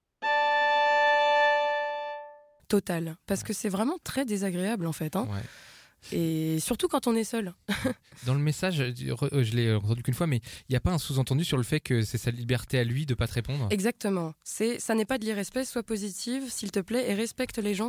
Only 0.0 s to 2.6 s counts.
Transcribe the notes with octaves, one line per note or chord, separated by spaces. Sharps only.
D5 A5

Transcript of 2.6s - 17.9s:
totale, parce que c'est vraiment très désagréable en fait, hein. Ouais. et surtout quand on est seul. Dans le message, je re- je l'ai entendu qu'une fois, mais il n'y a pas un sous-entendu sur le fait que c'est sa liberté à lui de pas te répondre? Exactement. C'est ça n'est pas de l'irrespect, sois positive, s'il te plaît, et respecte les gens